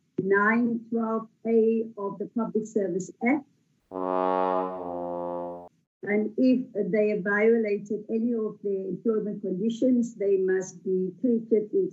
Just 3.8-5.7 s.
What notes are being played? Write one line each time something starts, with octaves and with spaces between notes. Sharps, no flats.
F#2
F2